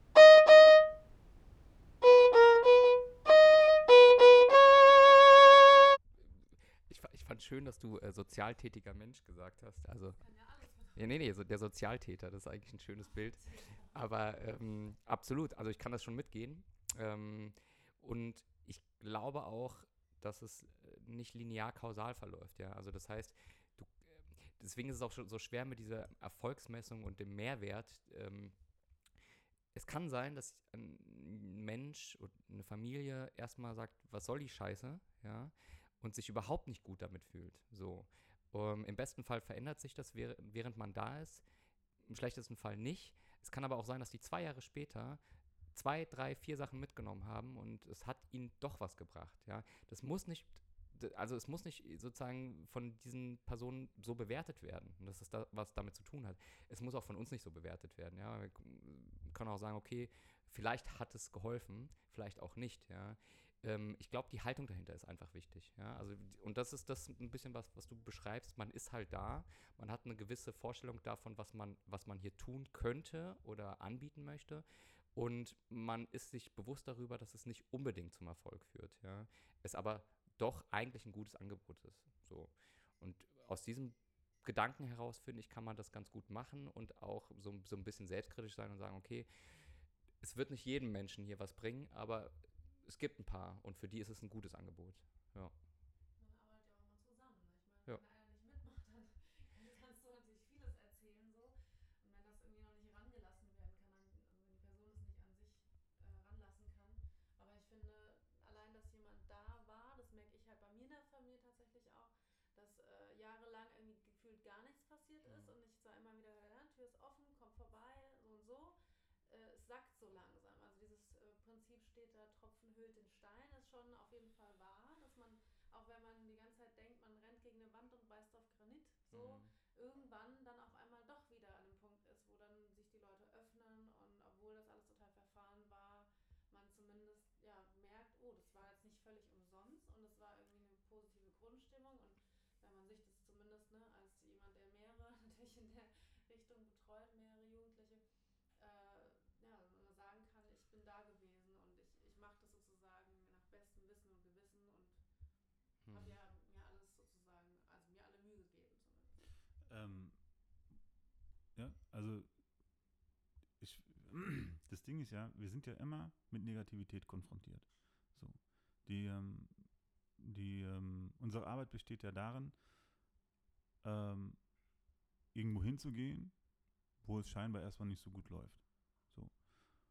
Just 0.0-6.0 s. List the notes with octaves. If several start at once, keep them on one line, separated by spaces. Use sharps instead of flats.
D#5
D#5
B4
A#4
B4
D#5
B4
B4
C#5